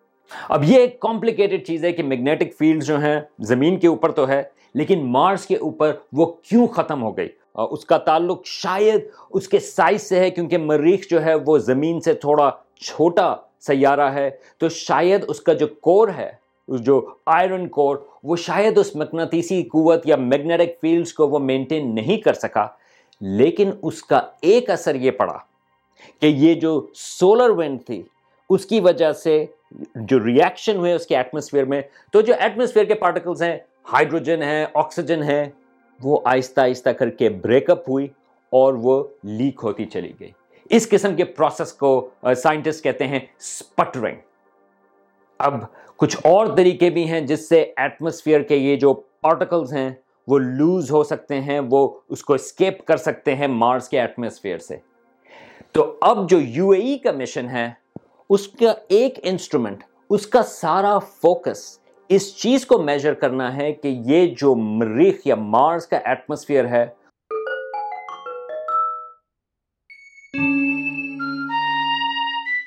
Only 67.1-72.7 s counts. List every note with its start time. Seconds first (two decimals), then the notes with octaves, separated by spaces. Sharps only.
67.31 A4
67.47 C5
67.74 G#5
67.92 F#5
68.09 C#6
68.26 B4
68.49 D#5
68.68 E6
69.90 C#7
70.34 D3 C#4 E7
71.19 F6
71.49 A#5
72.45 B6